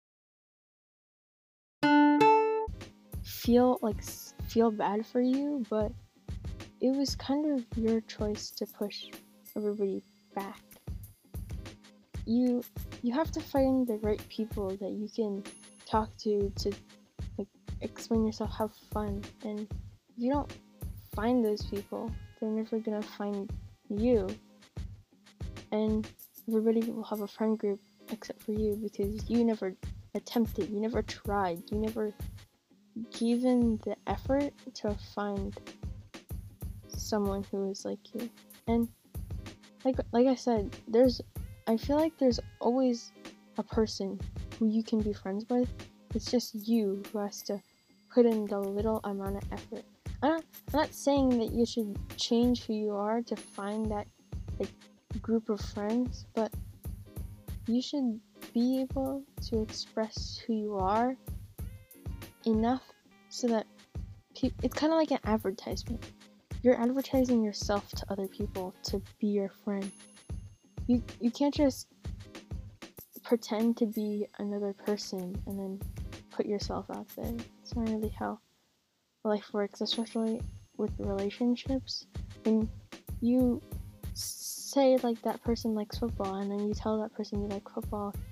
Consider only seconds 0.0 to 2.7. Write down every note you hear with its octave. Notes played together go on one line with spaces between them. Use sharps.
D4
A4